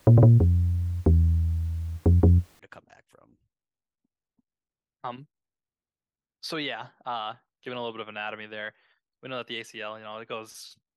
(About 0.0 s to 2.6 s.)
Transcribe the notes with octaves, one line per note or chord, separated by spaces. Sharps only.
A#2
B2
A#2
F2
E2
F2
F2